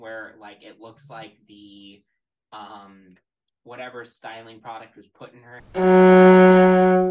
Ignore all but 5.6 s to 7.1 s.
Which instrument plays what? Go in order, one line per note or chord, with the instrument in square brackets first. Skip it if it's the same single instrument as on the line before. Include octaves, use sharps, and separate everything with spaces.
[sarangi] F#3